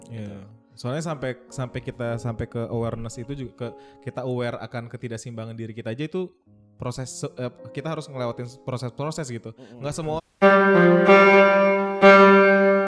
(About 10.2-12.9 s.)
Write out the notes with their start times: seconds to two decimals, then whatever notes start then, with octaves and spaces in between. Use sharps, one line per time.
10.42 G3
10.74 F3
11.07 G3
12.02 G3